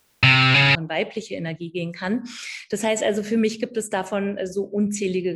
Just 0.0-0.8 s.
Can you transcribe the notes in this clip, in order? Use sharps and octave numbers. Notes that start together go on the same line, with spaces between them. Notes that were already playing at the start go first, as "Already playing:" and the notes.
C3
C#3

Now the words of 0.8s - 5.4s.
in weibliche Energie gehen kann. Das heißt also, für mich gibt es davon so unzählige